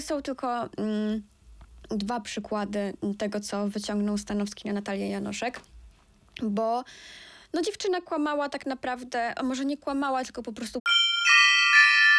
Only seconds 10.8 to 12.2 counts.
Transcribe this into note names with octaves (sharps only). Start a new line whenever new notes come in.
F6 D7 G7
D6 A#6 B6 D#7 E7
B6
A6 B6 D7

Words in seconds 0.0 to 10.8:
są tylko mm, dwa przykłady tego, co wyciągnął Stanowski na Natalię Janoszek, bo no dziewczyna kłamała tak naprawdę, a może nie kłamała, tylko po prostu